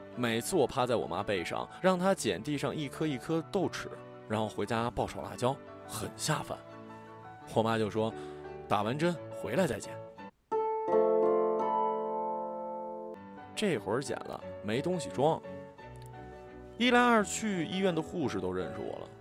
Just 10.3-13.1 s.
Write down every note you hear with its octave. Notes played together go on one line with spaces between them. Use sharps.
A4
F3 A3
F4 D5
A4 B5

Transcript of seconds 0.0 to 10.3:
每次我趴在我妈背上，让她捡地上一颗一颗豆豉，然后回家爆炒辣椒，很下饭。我妈就说：“打完针回来再捡。”